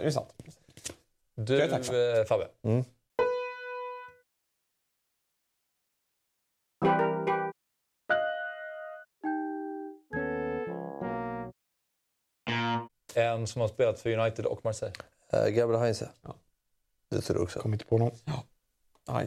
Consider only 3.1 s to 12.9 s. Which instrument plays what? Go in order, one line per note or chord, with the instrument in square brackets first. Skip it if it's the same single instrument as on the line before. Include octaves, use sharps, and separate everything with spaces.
[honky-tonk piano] B4
[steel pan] E3 G3 C4 G4 B4
A#4
G4 B4
[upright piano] D#5 F5 F#6
[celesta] D#4 G5 G6 [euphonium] G4
[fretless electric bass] D#2 C#4 [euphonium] B3 [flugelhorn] A4 [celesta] G#6
[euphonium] C#2 [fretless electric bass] F3
[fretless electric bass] B1 F#3 [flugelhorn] A#3
[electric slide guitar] A#2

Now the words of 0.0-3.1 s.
det är sant. Du, eh, Fabbe. Mm.